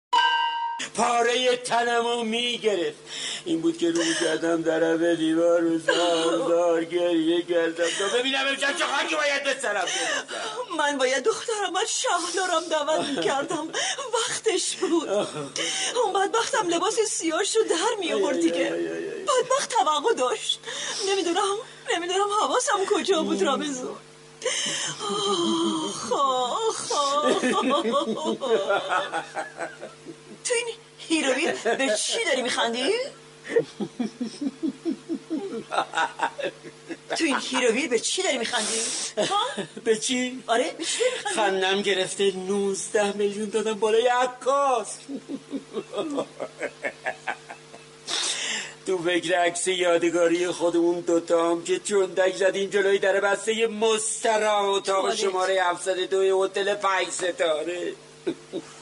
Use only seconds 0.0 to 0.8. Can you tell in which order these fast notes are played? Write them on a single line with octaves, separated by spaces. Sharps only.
B5 A#5 G6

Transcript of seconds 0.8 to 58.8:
پاره تنمو می‌گرفت. این بود که رو کردم در دیوار و زار گریه کردم. تا ببینم امشب چه خاکی باید به سرم. من باید دخترم از شهردارم دعوت می‌کردم. وقتش بود. اون بدبختم لباس سیاهشو در می آورد دیگه. بدبخت توقع داشت. نمی‌دونم نمی‌دونم حواسم کجا بود رامزو آخ، آخ، آخ. تو این هیروویر به چی داری میخندی؟ تو این هیروویر به چی داری میخندی؟ به چی؟ آره به چی؟ خندم گرفته 19 میلیون دادم بالای عکاس تو فکر عکس یادگاری خودمون دوتا هم که چندک زدیم جلوی در بسته مستراح اتاق توالت. شماره 702 هتل پنج ستاره